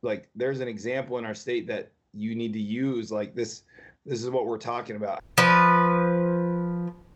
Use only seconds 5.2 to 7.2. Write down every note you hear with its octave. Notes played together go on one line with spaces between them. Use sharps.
F3 B4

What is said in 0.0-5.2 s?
like there's an example in our state that you need to use like this this is what we're talking about.